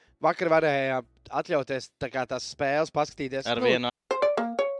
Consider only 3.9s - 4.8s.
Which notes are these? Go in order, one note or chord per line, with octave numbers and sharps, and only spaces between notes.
C5
D5
A#3
C#5